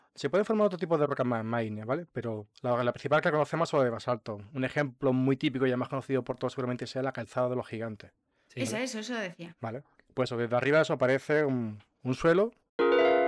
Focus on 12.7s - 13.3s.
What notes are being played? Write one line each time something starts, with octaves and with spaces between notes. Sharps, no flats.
C#4 F4 G#4 A#4
B4
E5
F5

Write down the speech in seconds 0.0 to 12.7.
Se puede formar otro tipo de rocas más, más ígneas, ¿vale? Pero la, la principal que conocemos es la de basalto. Un ejemplo muy típico y ya más conocido por todos seguramente sea la calzada de los gigantes. Eso, eso, eso decía. ¿Vale? Pues desde arriba eso aparece un, un suelo